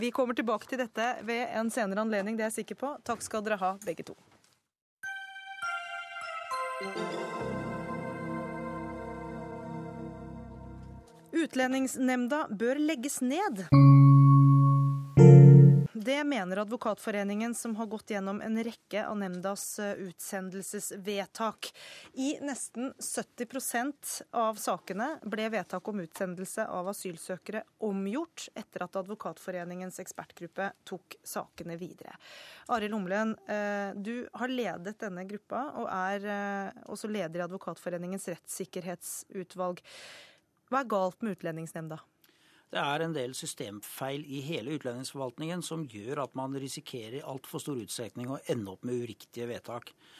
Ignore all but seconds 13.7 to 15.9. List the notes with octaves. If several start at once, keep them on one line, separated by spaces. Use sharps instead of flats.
C#3 C#4 C#6
C#3 F3 F#3 F4 A4 A#4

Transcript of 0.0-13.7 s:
Vi kommer tilbake til dette ved en senere anledning, det er jeg sikker på. Takk skal dere ha, begge to. Thank you. Utlendingsnemnda bør legges ned.